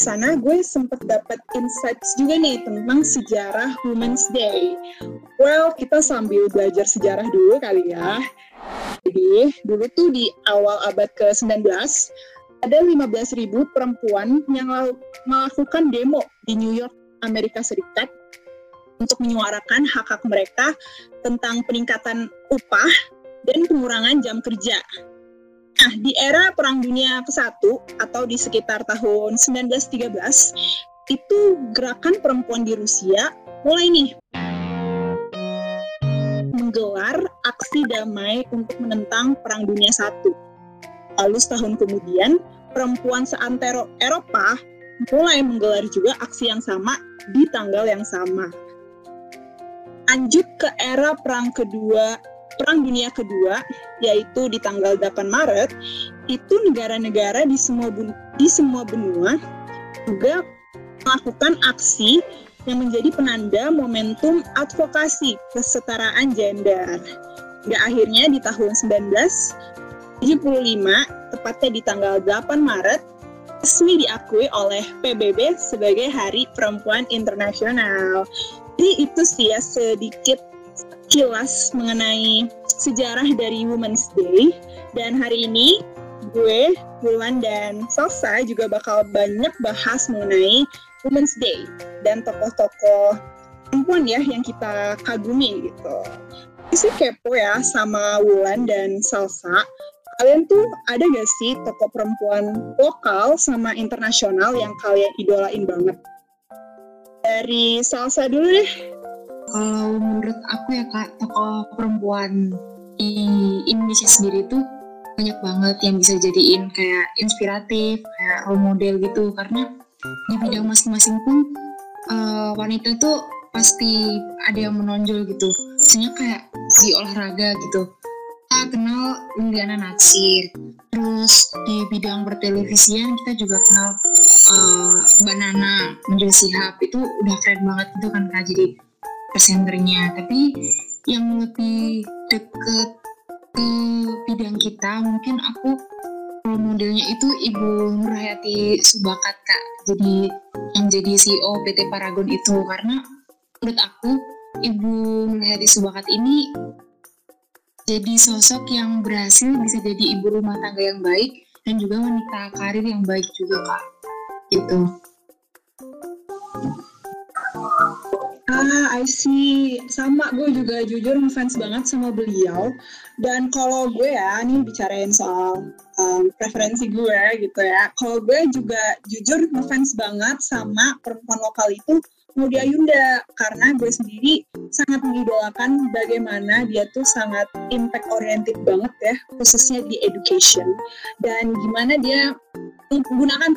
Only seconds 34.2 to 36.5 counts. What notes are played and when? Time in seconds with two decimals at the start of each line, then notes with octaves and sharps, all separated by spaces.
34.34 F2 E3 G3 A#3
34.69 G1 A#4
35.34 F#3 D#5
36.02 C#3 A#3 D#5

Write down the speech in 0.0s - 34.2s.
sana gue sempat dapat insights juga nih tentang sejarah Women's Day. Well, kita sambil belajar sejarah dulu kali ya. Jadi, dulu tuh di awal abad ke-19 ada 15.000 perempuan yang melakukan demo di New York, Amerika Serikat untuk menyuarakan hak-hak mereka tentang peningkatan upah dan pengurangan jam kerja. Nah, di era Perang Dunia ke-1 atau di sekitar tahun 1913, itu gerakan perempuan di Rusia mulai nih